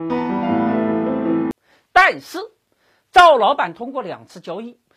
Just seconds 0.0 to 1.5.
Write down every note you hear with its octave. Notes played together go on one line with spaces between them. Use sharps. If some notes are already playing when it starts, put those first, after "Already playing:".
Already playing: E3
B3 A#5
A5
G3
F5
A2
A3 E5
E3
C4
E3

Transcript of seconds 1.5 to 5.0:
但是。赵老板通过两次交易，